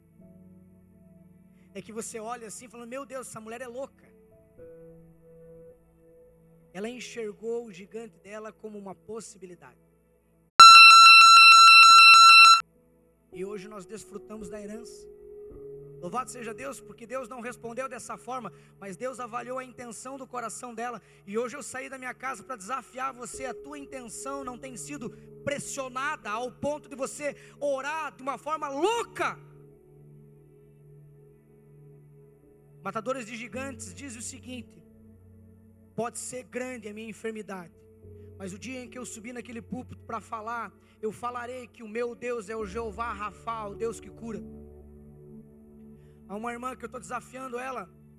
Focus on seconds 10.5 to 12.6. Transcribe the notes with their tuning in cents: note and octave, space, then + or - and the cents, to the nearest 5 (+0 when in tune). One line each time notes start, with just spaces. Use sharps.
E6 +35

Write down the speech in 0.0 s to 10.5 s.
é que você olha assim falando: Meu Deus, essa mulher é louca. Ela enxergou o gigante dela como uma possibilidade.